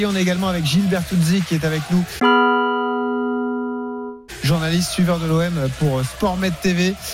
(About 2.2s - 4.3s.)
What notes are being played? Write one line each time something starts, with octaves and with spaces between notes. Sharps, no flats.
B3 G#4 B5 F6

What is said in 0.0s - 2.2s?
On est également avec Gilles Bertuzzi qui est avec nous,